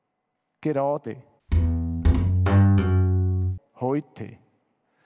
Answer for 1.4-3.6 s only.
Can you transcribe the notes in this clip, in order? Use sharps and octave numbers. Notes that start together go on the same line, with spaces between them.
E2
E2
F#2
G2
F#2